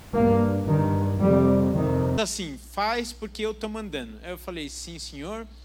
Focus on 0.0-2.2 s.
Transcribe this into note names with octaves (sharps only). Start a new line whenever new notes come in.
G2 A#3
G2 D#3
F2 C3 G3
F2 C3 D#3